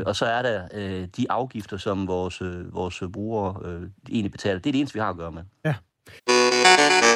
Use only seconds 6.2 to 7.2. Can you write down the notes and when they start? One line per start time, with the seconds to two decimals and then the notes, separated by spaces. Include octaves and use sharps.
6.28 B2
6.51 B2
6.64 F#3
6.77 D3
6.89 F#3
7.01 A#2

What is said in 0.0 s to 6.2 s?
og så er der øh, de afgifter, som vores, øh, vores brugere øh, egentlig betaler. Det er det eneste, vi har at gøre med. Ja.